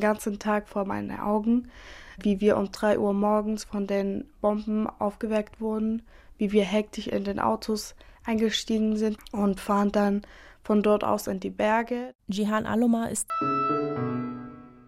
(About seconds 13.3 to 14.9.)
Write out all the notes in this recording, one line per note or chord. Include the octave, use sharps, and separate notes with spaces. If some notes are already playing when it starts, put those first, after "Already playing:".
Already playing: E5
C#3
D3
B2